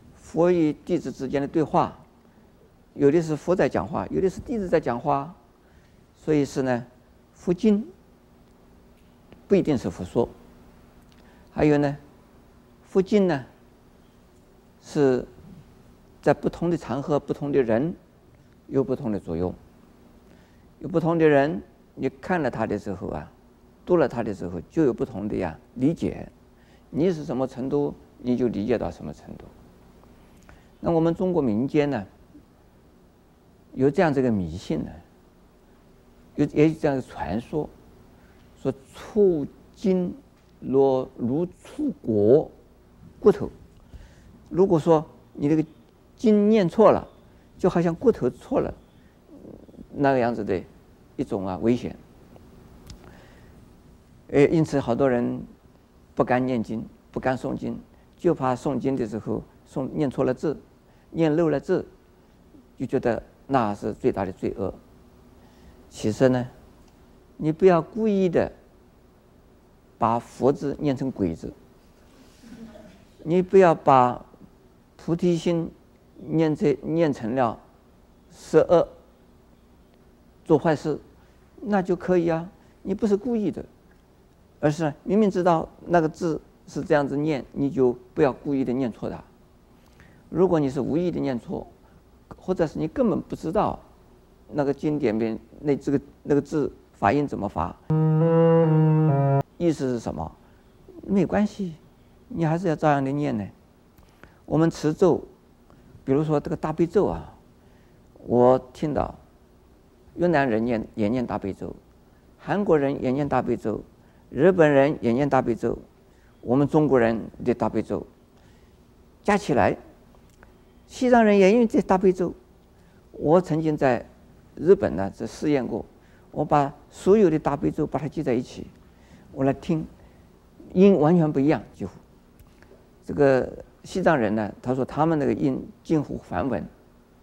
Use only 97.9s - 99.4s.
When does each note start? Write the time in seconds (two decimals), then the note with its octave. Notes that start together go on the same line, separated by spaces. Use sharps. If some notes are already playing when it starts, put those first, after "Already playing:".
Already playing: D#3
98.21 E3
98.64 D#3
99.08 C#3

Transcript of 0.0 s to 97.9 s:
佛与弟子之间的对话，有的是佛在讲话，有的是弟子在讲话，所以是呢，佛经不一定是佛说。还有呢，佛经呢，是在不同的场合、不同的人有不同的作用。有不同的人，你看了他的时候啊，读了它的时候，就有不同的呀理解。你是什么程度，你就理解到什么程度。那我们中国民间呢，有这样这个迷信呢，有也有这样的传说，说触经。若如触国骨头，如果说你这个经念错了，就好像骨头错了，那个样子的一种啊危险。诶，因此好多人不敢念经，不敢诵经，就怕诵经的时候诵念错了字，念漏了字，就觉得那是最大的罪恶。其实呢，你不要故意的。把佛字念成鬼字，你不要把菩提心念成念成了十恶，做坏事，那就可以啊。你不是故意的，而是明明知道那个字是这样子念，你就不要故意的念错它。如果你是无意的念错，或者是你根本不知道那个经典边那这个那个字发音怎么发，